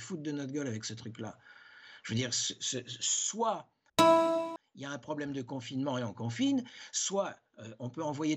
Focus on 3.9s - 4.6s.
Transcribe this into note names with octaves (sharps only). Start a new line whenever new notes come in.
E4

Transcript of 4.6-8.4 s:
il y a un problème de confinement et on confine, soit euh, on peut envoyer